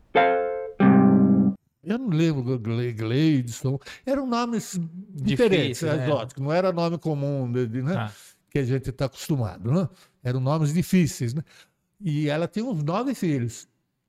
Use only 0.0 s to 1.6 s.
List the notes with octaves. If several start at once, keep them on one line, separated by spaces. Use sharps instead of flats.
A4 C5 F5
G#2 C3 G3